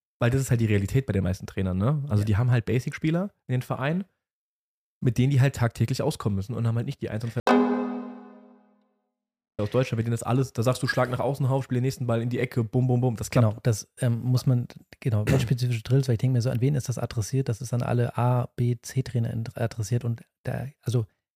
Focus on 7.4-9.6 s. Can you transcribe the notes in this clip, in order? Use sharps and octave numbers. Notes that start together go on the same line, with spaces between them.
G#3 B3 C5